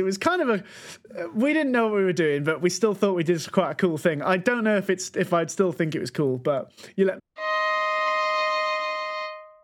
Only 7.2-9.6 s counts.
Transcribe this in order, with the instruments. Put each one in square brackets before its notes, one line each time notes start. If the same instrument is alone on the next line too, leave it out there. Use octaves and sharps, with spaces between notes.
[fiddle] D#5 C6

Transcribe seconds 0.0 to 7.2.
it was kind of a. We didn't know what we were doing, but we still thought we did quite a cool thing. I don't know if it's if I'd still think it was cool, but you let